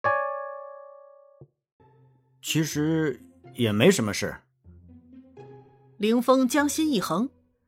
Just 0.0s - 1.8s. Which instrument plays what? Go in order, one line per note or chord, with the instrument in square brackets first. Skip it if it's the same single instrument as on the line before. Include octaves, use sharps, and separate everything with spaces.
[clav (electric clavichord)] C#5 D5 G#5